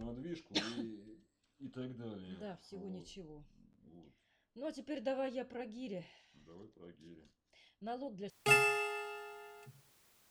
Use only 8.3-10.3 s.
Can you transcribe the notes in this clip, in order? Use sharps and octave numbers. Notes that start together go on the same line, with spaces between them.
G#4 F5 A5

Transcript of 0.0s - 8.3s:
на движку и, и так далее. Да, всего Вот. ничего. Вот. Ну а теперь давай я про гири. Давай про гири. Налог для